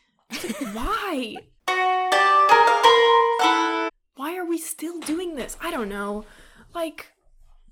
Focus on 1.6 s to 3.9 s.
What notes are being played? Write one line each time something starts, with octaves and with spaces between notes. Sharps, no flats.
F#4
G4 D5 A5
G#4 A#4
F5
A#4 B5 C6
E4 A4 F#5